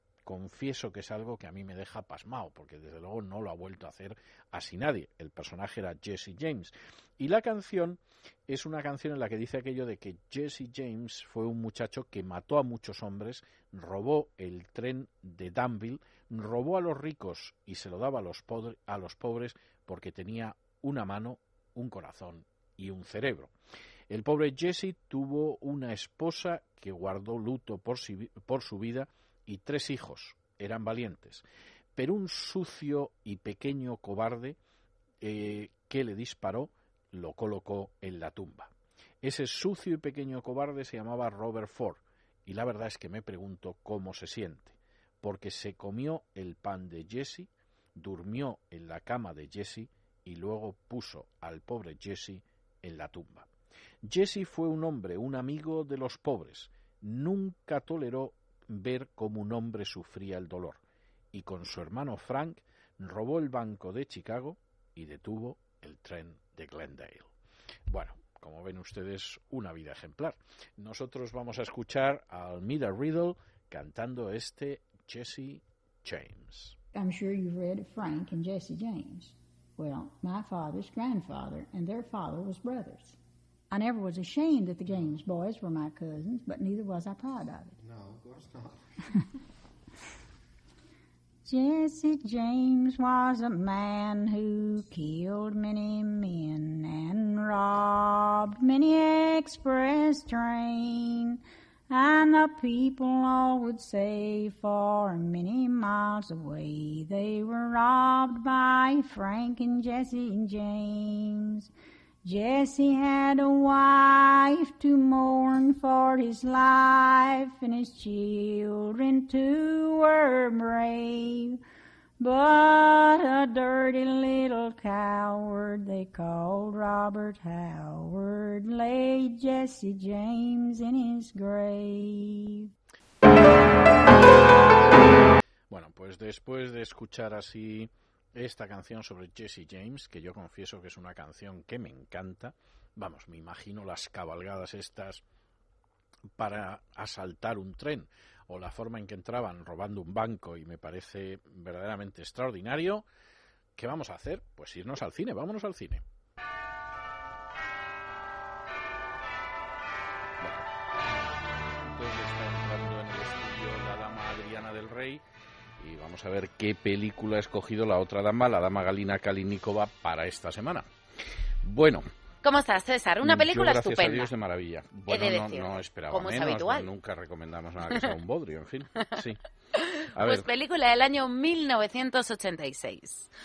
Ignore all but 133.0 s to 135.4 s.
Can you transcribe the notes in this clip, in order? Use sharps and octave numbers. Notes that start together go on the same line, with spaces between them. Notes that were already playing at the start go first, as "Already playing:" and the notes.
E1 D2 D3 G#3 C5
E5
D5
E5
E2 B2 G#3 C5
B4
C5
B4
A4
F1 E2 C3 G#3 B4
A4
B4